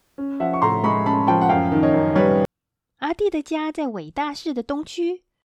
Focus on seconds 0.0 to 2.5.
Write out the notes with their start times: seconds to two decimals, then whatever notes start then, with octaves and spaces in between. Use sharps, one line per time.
0.18 C#4
0.40 F3 E5 F#5
0.53 C#6
0.62 A2 A#5 C6
0.84 G#3 B5 C#6
1.06 C#4 A5 B5
1.27 F3 G5 A5
1.41 F#5
1.49 F#2 F5 G5
1.72 D#3
1.83 C#5 D#5
1.94 F#2
2.15 G3 B4 C#5